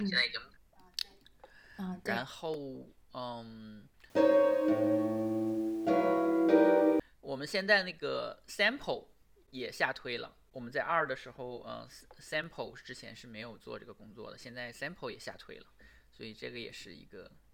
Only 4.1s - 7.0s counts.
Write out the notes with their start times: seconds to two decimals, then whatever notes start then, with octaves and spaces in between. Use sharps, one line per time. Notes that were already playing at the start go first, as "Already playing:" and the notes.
4.15 D#4 C5 C#5 D#5
4.68 A2
5.87 F#3 E4 B4 F5
6.49 D#4 G4 A#4 B4 D5